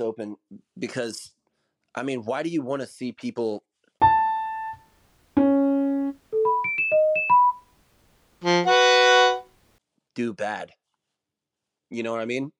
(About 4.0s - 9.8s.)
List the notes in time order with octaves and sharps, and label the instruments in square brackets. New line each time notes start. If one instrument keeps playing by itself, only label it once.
[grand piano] A5
[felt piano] C#4
[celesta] A4
B5
D7
E7
D#5
E7
B5
[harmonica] F3
F#4 B4 F#5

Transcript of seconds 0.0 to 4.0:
Open because, I mean, why do you want to see people